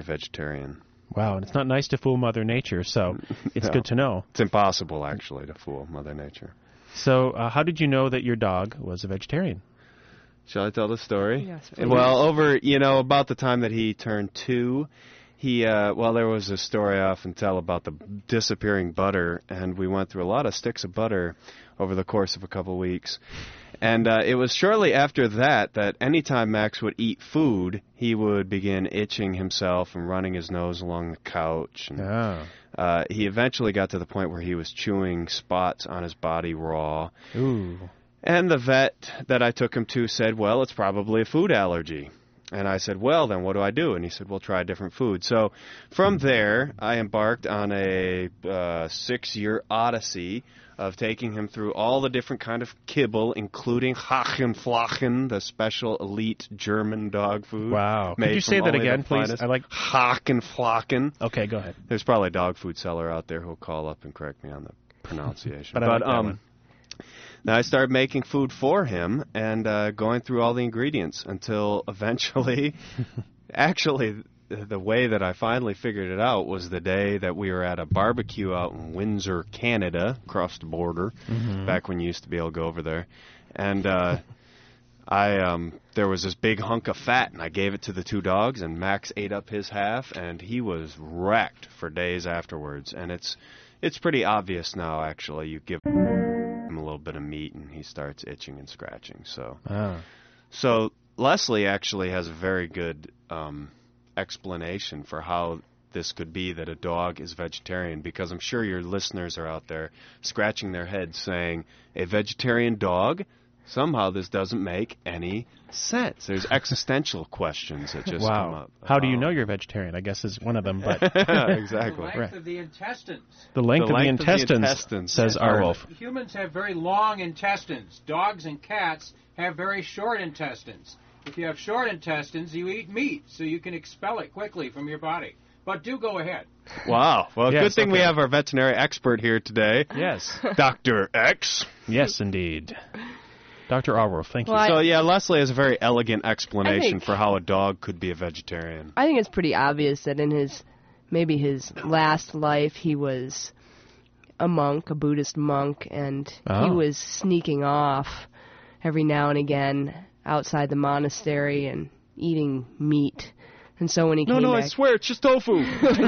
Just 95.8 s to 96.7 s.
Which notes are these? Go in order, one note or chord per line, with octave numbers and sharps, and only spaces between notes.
D4
F#3
A#3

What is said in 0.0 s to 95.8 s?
a vegetarian. Wow, and it's not nice to fool Mother Nature, so it's No. good to know. It's impossible actually to fool Mother Nature. So, uh, how did you know that your dog was a vegetarian? Shall I tell the story? Yes, please. Well, over you know about the time that he turned two, he uh, well there was a story I often tell about the disappearing butter, and we went through a lot of sticks of butter over the course of a couple of weeks. And uh, it was shortly after that that anytime Max would eat food, he would begin itching himself and running his nose along the couch. And, Oh. uh, he eventually got to the point where he was chewing spots on his body raw. Ooh. And the vet that I took him to said, well, it's probably a food allergy. And I said, well, then what do I do? And he said, well, try a different food. So from there, I embarked on a uh, six-year odyssey of taking him through all the different kind of kibble, including Hachenflachen, the special elite German dog food. Wow. Could you say that again, please? finest. I like- Hachenflachen. Okay, go ahead. There's probably a dog food seller out there who'll call up and correct me on the pronunciation. But I like um. Now I started making food for him and uh, going through all the ingredients until eventually, actually, the way that I finally figured it out was the day that we were at a barbecue out in Windsor, Canada, across the border, Mm-hmm. back when you used to be able to go over there, and. Uh, I um there was this big hunk of fat and I gave it to the two dogs and Max ate up his half and he was wrecked for days afterwards. And it's it's pretty obvious now actually. You give